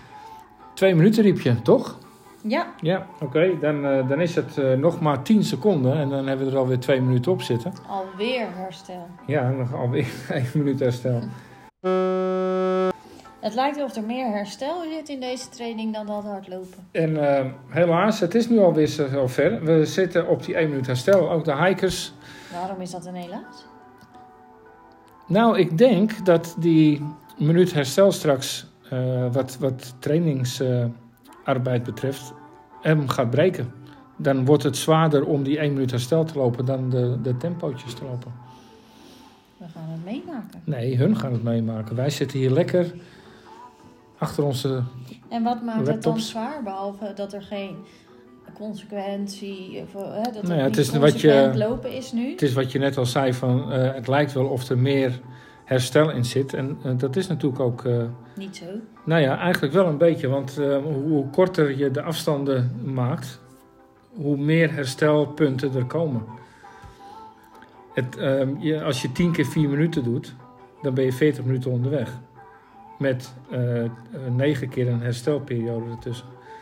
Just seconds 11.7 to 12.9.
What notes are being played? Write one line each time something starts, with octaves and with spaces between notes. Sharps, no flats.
F#3